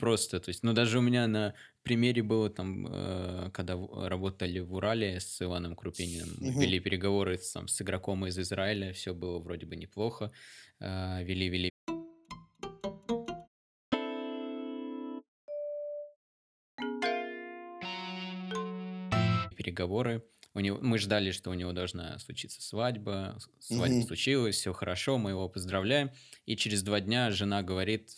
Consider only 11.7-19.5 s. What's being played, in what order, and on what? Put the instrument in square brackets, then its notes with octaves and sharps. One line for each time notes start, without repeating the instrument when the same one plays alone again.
[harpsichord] E4
C6
G4
G3
A#3
F4
[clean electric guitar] C4 D4 E4 A4
[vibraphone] D5
[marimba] B3 C#4 G#4
[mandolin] F4 [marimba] G#4 A#4 E5
[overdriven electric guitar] F#3 A#5
[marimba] A4 C6
[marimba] F#2 [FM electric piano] A2 F3 [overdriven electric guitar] E4 C5 [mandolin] E5